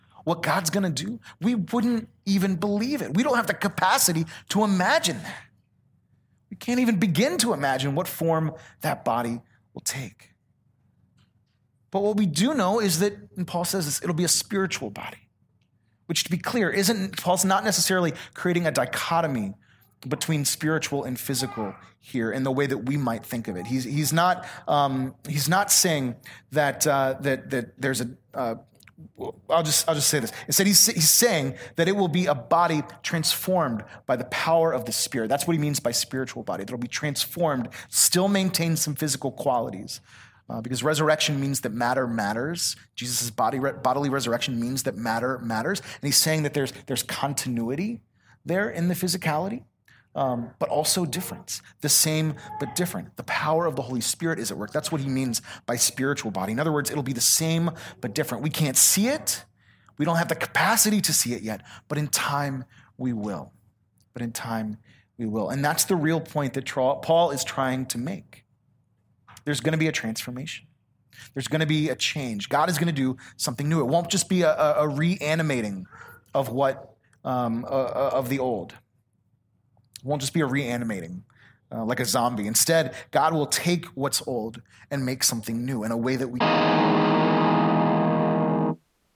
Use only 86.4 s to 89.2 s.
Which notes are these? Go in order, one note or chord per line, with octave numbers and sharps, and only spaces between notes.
E2 D#3 G#3 A#3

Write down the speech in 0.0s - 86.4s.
what God's gonna do, we wouldn't even believe it. We don't have the capacity to imagine that. We can't even begin to imagine what form that body will take. But what we do know is that, and Paul says this, it'll be a spiritual body which to be clear, isn't Paul's not necessarily creating a dichotomy between spiritual and physical here in the way that we might think of it. He's, he's, not, um, he's not saying that, uh, that, that there's a, uh, I'll just, I'll just say this. Instead, he's, he's saying that it will be a body transformed by the power of the Spirit. That's what he means by spiritual body. That'll be transformed, still maintain some physical qualities, uh, because resurrection means that matter matters. Jesus' body, bodily resurrection means that matter matters. And he's saying that there's, there's continuity there in the physicality, um, but also difference. The same, but different. The power of the Holy Spirit is at work. That's what he means by spiritual body. In other words, it'll be the same, but different. We can't see it. We don't have the capacity to see it yet, but in time we will. But in time we will. And that's the real point that Paul is trying to make there's going to be a transformation. There's going to be a change. God is going to do something new. It won't just be a, a, a reanimating of what um, uh, uh, of the old. Won't just be a reanimating uh, like a zombie. Instead, God will take what's old and make something new in a way that we